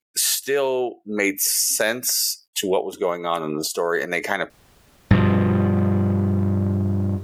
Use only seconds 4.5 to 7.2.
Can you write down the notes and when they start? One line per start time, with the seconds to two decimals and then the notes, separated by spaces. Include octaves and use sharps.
5.11 G2 B2 F3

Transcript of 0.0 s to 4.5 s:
still made sense to what was going on in the story, and they kind of